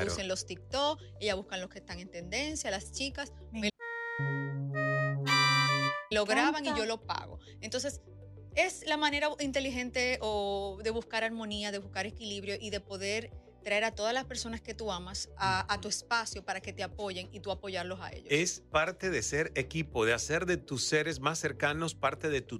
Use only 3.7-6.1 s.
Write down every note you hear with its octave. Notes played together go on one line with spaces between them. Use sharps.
A#4
C#3
D#5
C4 B5 D6
D5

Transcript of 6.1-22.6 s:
lo graban y yo lo pago. Entonces, es la manera inteligente o de buscar armonía, de buscar equilibrio y de poder traer a todas las personas que tú amas a, a tu espacio para que te apoyen y tú apoyarlos a ellos. Es parte de ser equipo, de hacer de tus seres más cercanos parte de tu